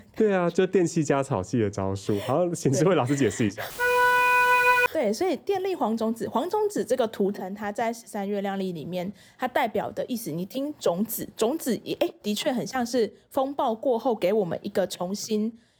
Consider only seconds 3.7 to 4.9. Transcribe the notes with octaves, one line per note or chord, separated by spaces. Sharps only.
B4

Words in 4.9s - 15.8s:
对，所以电力黄种子，黄种子这个图腾，它在十三月亮历里面，它代表的意思，你听种子，种子也哎，的确很像是风暴过后给我们一个重新。